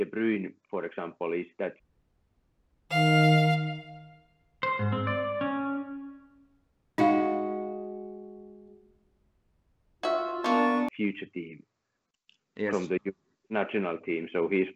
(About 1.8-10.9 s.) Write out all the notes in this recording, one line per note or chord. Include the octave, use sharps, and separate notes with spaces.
D#3 F5
C5
G#2
C4
D5
C#4
G#3 D#4 F#4 F5
F4 F#4 E5
A#3 B3 D4 F4 A5 C#6